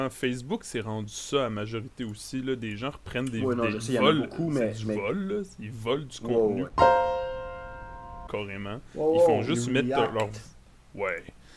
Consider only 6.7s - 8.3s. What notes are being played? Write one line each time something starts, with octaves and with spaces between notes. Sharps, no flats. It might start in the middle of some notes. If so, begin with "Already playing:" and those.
C5 F5 A#5 C6